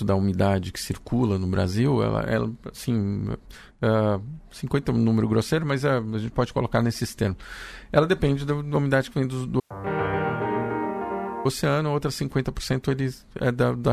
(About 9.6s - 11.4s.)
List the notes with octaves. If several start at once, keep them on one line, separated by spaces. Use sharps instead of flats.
G2
D#3 G3
G2
D#3 G3
A#2
G#3 D#4 G4
A#2
G#3 D#4 G4
G3
A#3 F4
G3
A#3 F4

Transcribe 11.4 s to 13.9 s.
oceano, outra 50% ele, é da, da,